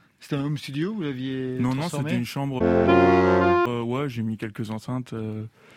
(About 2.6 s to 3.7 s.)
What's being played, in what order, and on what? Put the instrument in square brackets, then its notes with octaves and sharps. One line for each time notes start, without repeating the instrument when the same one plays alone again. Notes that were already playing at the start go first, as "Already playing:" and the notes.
Already playing: [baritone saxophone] F2 [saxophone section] A3
[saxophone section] C3
[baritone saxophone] F#2 [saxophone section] F4
[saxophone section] C#4
F3
F4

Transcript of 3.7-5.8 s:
euh, ouais, j'ai mis quelques enceintes, euh,